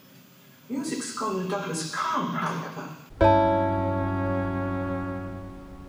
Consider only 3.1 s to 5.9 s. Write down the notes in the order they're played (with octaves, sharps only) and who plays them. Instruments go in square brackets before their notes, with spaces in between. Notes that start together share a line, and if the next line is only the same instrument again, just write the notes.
[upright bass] G2 [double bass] F#3 C#4 [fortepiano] E4 [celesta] C#5 E5 A5